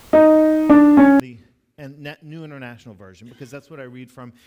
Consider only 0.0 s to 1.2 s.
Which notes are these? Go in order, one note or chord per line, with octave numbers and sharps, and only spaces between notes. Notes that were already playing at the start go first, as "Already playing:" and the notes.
D#4
D4
C#4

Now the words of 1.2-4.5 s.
the New International Version because that's what I read from